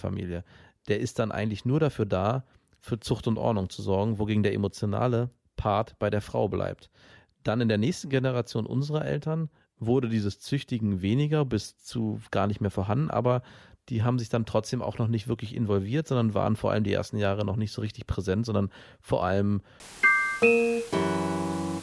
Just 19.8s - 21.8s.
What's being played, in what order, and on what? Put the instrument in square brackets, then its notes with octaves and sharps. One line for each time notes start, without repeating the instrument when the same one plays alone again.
[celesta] D6 G6 C7
[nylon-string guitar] A#3 [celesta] A#4 D#7 E7
[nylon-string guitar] F#2 E3 [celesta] G4